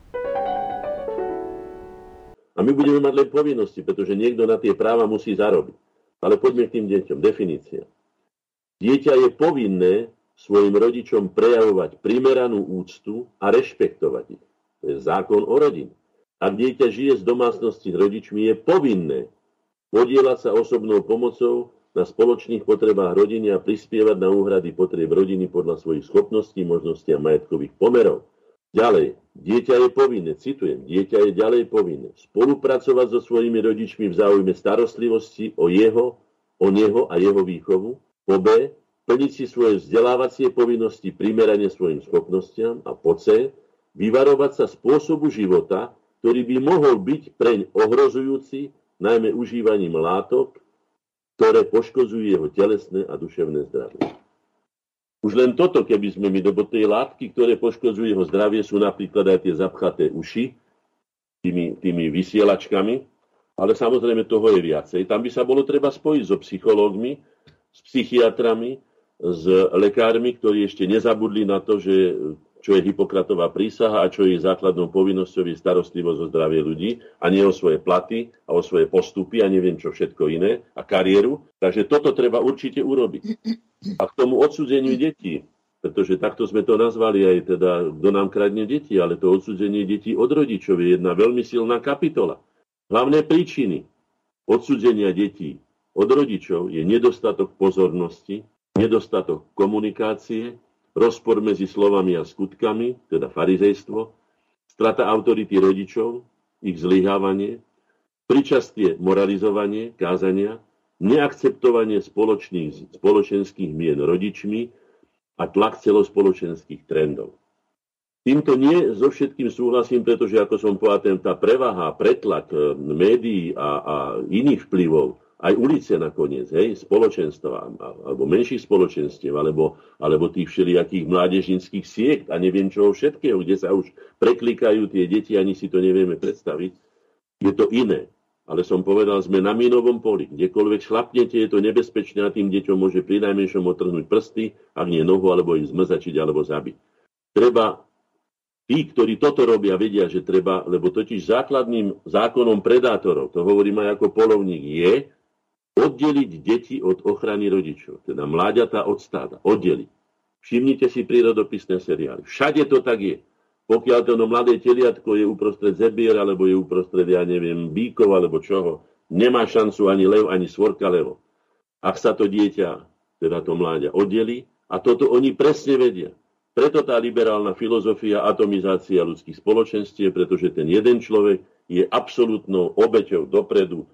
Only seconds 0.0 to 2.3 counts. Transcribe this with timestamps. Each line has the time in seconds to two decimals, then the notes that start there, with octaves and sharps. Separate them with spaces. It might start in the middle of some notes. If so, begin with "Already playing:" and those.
0.14 B4
0.24 C#5
0.35 G5
0.46 F#5
0.56 G5
0.70 F#5
0.83 D5
0.98 C#5
1.08 A4
1.18 F#4
1.29 E4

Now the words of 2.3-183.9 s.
A my budeme mať len povinnosti, pretože niekto na tie práva musí zarobiť. Ale poďme k tým deťom. Definícia. Dieťa je povinné svojim rodičom prejavovať primeranú úctu a rešpektovať ich. To je zákon o rodine. Ak dieťa žije z domácnosti s rodičmi, je povinné podielať sa osobnou pomocou na spoločných potrebách rodiny a prispievať na úhrady potrieb rodiny podľa svojich schopností, možností a majetkových pomerov. Ďalej, dieťa je povinné, citujem, dieťa je ďalej povinné spolupracovať so svojimi rodičmi v záujme starostlivosti o jeho, o neho a jeho výchovu. Po B, plniť si svoje vzdelávacie povinnosti primerane svojim schopnostiam. A po C, vyvarovať sa spôsobu života, ktorý by mohol byť preň ohrozujúci, najmä užívaním látok, ktoré poškodzujú jeho telesné a duševné zdravie. Už len toto, keby sme my, lebo tie látky, ktoré poškodzujú jeho zdravie, sú napríklad aj tie zapchaté uši, tými, tými vysielačkami, ale samozrejme toho je viacej. Tam by sa bolo treba spojiť so psychológmi, s psychiatrami, s lekármi, ktorí ešte nezabudli na to, že čo je Hipokratová prísaha a čo je základnou povinnosťou je starostlivosť o zdravie ľudí a nie o svoje platy a o svoje postupy a neviem čo všetko iné a kariéru. Takže toto treba určite urobiť. A k tomu odsudzeniu detí, pretože takto sme to nazvali aj teda, kto nám kradne deti, ale to odsudzenie detí od rodičov je jedna veľmi silná kapitola. Hlavné príčiny odsudzenia detí od rodičov je nedostatok pozornosti, nedostatok komunikácie, rozpor medzi slovami a skutkami, teda farizejstvo, strata autority rodičov, ich zlyhávanie, pričastie moralizovanie, kázania, neakceptovanie spoločenských mien rodičmi a tlak celospoločenských trendov. Týmto nie so všetkým súhlasím, pretože ako som povedal, tá prevaha, pretlak eh, médií a, a iných vplyvov, aj ulice nakoniec, hej, spoločenstva, alebo menších spoločenstiev, alebo, alebo tých všelijakých mládežnických siekt a neviem čoho všetkého, kde sa už preklikajú tie deti, ani si to nevieme predstaviť, je to iné ale som povedal, sme na minovom poli. Kdekoľvek šlapnete, je to nebezpečné a tým deťom môže pri najmenšom otrhnúť prsty, ak nie nohu, alebo ich zmrzačiť, alebo zabiť. Treba, tí, ktorí toto robia, vedia, že treba, lebo totiž základným zákonom predátorov, to hovorím aj ako polovník, je oddeliť deti od ochrany rodičov, teda mláďata od stáda, oddeliť. Všimnite si prírodopisné seriály. Všade to tak je. Pokiaľ to mladé teliatko je uprostred zebier, alebo je uprostred, ja neviem, bíkov, alebo čoho, nemá šancu ani lev, ani svorka levo. Ak sa to dieťa, teda to mláďa, oddeli, a toto oni presne vedia. Preto tá liberálna filozofia atomizácia ľudských spoločenstiev, pretože ten jeden človek je absolútnou obeťou dopredu,